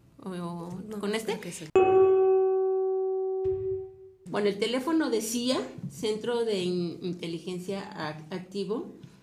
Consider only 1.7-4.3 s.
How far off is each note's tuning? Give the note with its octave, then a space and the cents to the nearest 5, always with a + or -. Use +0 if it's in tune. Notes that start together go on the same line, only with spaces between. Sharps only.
F#4 +45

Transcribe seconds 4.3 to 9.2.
Bueno, el teléfono de CIA, Centro de In- Inteligencia Ac- Activo,